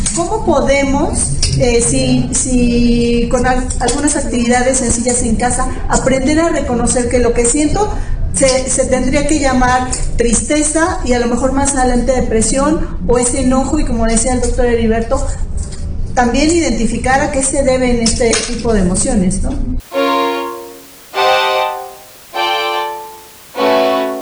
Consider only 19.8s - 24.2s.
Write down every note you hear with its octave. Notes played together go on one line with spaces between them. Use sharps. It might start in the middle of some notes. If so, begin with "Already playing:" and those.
C#4 F4 A#4 C#5
G4 C5 D#5 F#5 A5
F4 A4 D5 G5
A3 C#4 F#4 B4